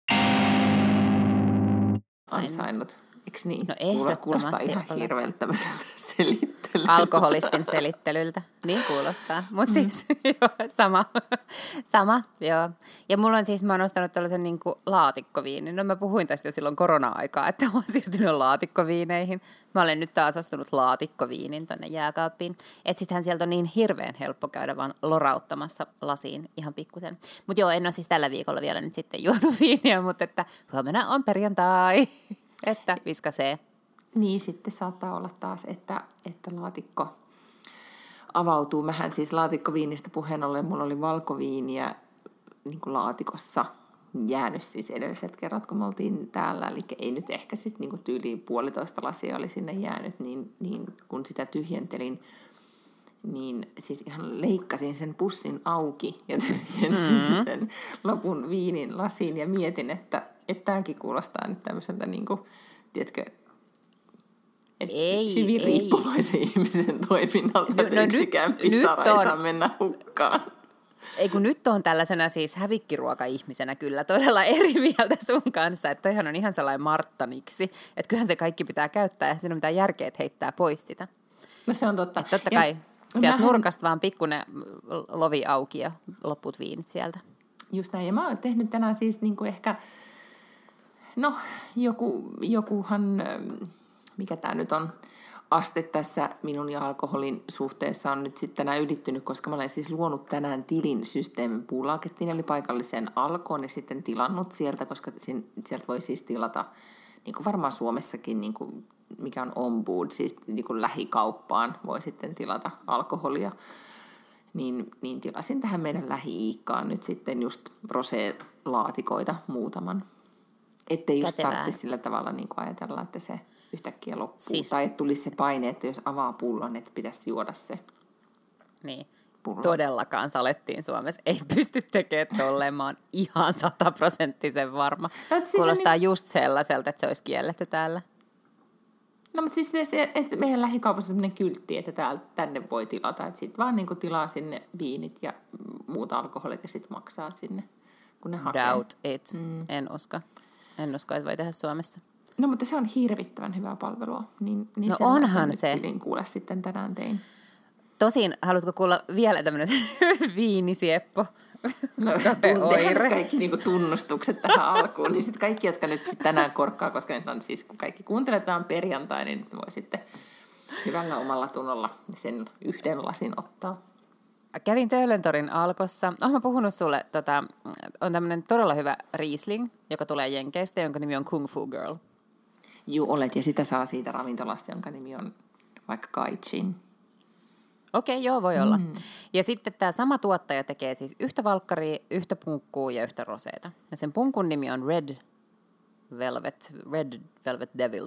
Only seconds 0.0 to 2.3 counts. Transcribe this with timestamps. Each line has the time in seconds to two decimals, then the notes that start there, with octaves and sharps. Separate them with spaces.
0.10 G#2 G3 G#3 C4 F5 A#5